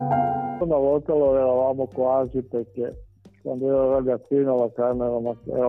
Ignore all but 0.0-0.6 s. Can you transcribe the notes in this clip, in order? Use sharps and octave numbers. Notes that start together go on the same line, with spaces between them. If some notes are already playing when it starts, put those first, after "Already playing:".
Already playing: C#3 B3 F5 G5
F5 G5